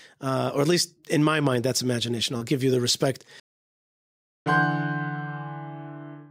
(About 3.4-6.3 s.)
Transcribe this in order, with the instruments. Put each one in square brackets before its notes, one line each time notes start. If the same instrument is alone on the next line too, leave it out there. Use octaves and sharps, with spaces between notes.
[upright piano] D3 E3 F#5 C6 G6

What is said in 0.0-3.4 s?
uh, or at least in my mind, that's imagination. I'll give you the respect